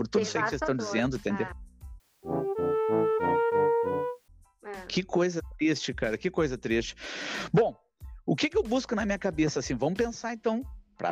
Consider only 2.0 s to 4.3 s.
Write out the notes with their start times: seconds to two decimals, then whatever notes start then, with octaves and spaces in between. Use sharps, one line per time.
2.24 E2 C#3 E3 G4
2.56 F2 D3 A4
2.88 A2 E3
3.20 F2 D3 A#4
3.52 G2 D3 A#4
3.84 F#2 D3 B4